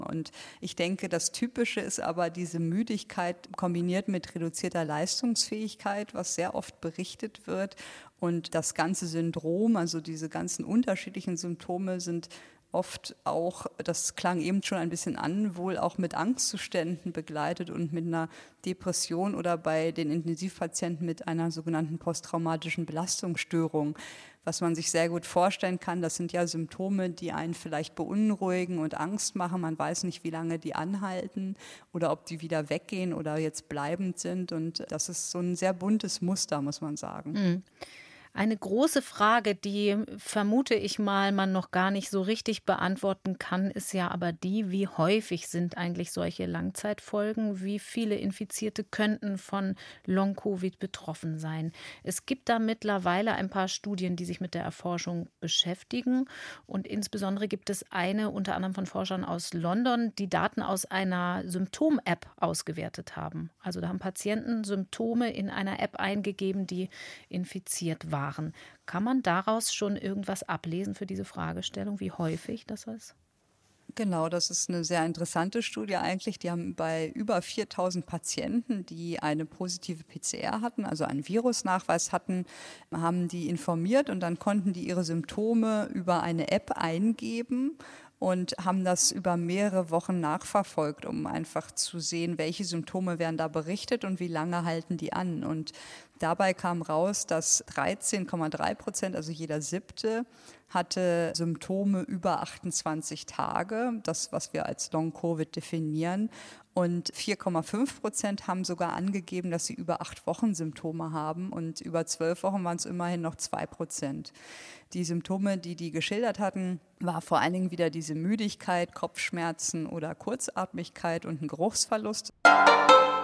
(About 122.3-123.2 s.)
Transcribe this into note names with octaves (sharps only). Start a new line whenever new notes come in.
D3 G3 F5
A#4 D5
A4 C5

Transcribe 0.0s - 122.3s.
Und ich denke, das Typische ist aber diese Müdigkeit kombiniert mit reduzierter Leistungsfähigkeit, was sehr oft berichtet wird und das ganze Syndrom, also diese ganzen unterschiedlichen Symptome sind oft auch, das klang eben schon ein bisschen an, wohl auch mit Angstzuständen begleitet und mit einer Depression oder bei den Intensivpatienten mit einer sogenannten posttraumatischen Belastungsstörung, was man sich sehr gut vorstellen kann. Das sind ja Symptome, die einen vielleicht beunruhigen und Angst machen. Man weiß nicht, wie lange die anhalten oder ob die wieder weggehen oder jetzt bleibend sind. Und das ist so ein sehr buntes Muster, muss man sagen. Mhm. Eine große Frage, die vermute ich mal man noch gar nicht so richtig beantworten kann, ist ja aber die, wie häufig sind eigentlich solche Langzeitfolgen? Wie viele Infizierte könnten von Long-Covid betroffen sein? Es gibt da mittlerweile ein paar Studien, die sich mit der Erforschung beschäftigen. Und insbesondere gibt es eine, unter anderem von Forschern aus London, die Daten aus einer Symptom-App ausgewertet haben. Also da haben Patienten Symptome in einer App eingegeben, die infiziert waren waren. Kann man daraus schon irgendwas ablesen für diese Fragestellung, wie häufig das ist? Genau, das ist eine sehr interessante Studie eigentlich. Die haben bei über 4000 Patienten, die eine positive PCR hatten, also einen Virusnachweis hatten, haben die informiert und dann konnten die ihre Symptome über eine App eingeben und haben das über mehrere Wochen nachverfolgt, um einfach zu sehen, welche Symptome werden da berichtet und wie lange halten die an. Und dabei kam raus, dass 13,3 Prozent, also jeder siebte, hatte Symptome über 28 Tage, das, was wir als Long-Covid definieren. Und 4,5 Prozent haben sogar angegeben, dass sie über acht Wochen Symptome haben und über zwölf Wochen waren es immerhin noch zwei Prozent. Die Symptome, die die geschildert hatten, war vor allen Dingen wieder diese Müdigkeit, Kopfschmerzen oder Kurzatmigkeit und ein Geruchsverlust.